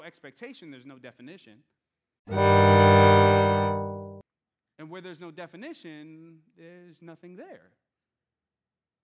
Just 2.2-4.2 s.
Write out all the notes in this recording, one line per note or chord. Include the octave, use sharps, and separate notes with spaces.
G2 D#3 G3 F#5